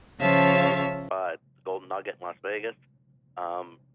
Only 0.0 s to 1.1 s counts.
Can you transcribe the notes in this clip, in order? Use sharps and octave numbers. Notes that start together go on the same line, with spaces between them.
C#3 F3 C#5 E5 F5 A5